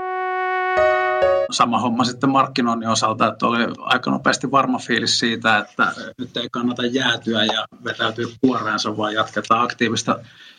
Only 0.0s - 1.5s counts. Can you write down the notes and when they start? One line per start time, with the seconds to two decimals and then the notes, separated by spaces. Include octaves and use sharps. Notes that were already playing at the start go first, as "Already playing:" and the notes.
Already playing: F#4
0.77 D#5
1.22 C#5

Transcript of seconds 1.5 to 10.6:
sama homma sitten markkinoinnin osalta, että oli aika nopeasti varma fiilis siitä, että nyt ei kannata jäätyä ja vetäytyä kuoreensa, vaan jatketaan aktiivista,